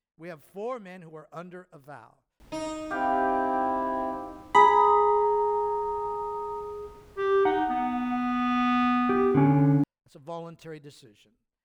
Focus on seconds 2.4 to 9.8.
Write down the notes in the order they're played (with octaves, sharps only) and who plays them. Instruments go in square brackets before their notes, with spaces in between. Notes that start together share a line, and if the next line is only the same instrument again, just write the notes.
[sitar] D#4
[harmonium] C4 E4 [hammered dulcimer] G4 F5 G5
[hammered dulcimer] G#4 [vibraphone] A#5 [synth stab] B5
[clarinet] G4
[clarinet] D#4 [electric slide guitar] F#5
[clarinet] B3
[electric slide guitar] G4
D3 C#4